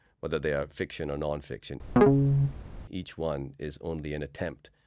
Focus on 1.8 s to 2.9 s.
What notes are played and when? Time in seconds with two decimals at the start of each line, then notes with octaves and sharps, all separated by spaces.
1.96 B2
2.01 G#3
2.06 C#3